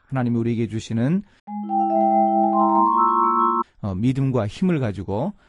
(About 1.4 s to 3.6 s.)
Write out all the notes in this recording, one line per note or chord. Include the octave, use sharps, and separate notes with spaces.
G#3 G#5
E4
G5
E4 F5
E5
G#3
G5
G#3
E4
G#3 G#5
C6
E4 A#5
A#5
A#3 C6
C#6
F4
E6
F4 C#6
A#3 E6
C#6
F4 C6